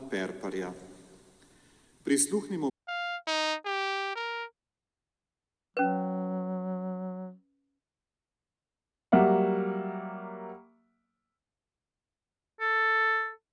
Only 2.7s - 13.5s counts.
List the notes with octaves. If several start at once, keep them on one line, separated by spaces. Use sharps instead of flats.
F5
D#4
G4
A#4
F#3 C#4 B4
F#3 G3 A#3 E5 F#5
A4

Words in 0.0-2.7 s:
Perparja. Prisluhnimo